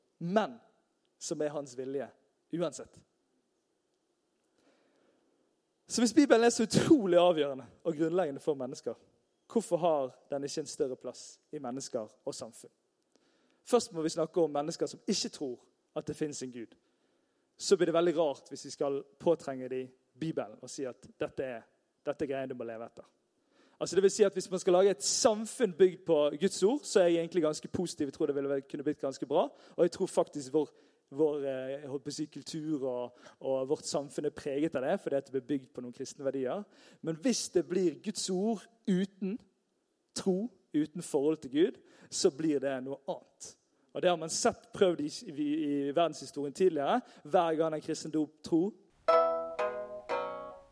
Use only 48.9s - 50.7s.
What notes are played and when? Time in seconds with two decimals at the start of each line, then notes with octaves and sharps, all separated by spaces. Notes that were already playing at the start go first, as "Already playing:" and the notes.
49.08 E3 B3 E5
49.59 B2 G#3
50.09 B2 F#3 C#4